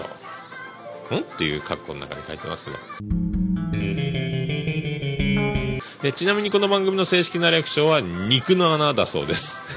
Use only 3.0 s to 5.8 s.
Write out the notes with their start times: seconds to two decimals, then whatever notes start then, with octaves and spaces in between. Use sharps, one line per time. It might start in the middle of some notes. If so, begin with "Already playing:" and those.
Already playing: G#2
3.10 F3
3.33 F#3
3.56 E3
3.73 G#2
3.80 G2
3.97 C#3
4.14 C3
4.33 C3
4.49 D3
4.67 D#3
4.84 D3
5.02 C#3
5.19 C#3 G3
5.36 G#3
5.54 C3 G#3